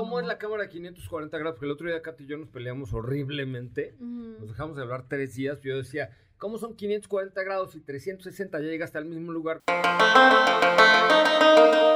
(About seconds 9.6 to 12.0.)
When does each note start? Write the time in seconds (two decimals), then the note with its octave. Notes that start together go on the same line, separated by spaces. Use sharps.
9.68 F3
9.84 F3
10.00 A3
10.15 C4
10.31 A3
10.47 F3
10.62 F3
10.78 A3
10.94 F3
11.10 D#4
11.25 D#4
11.41 D#4
11.57 A#3
11.73 D#4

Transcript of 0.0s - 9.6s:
¿Cómo es la cámara de 540 grados? Porque el otro día Katy y yo nos peleamos horriblemente. Nos dejamos de hablar tres días. Yo decía, ¿cómo son 540 grados y 360 ya llegaste al mismo lugar?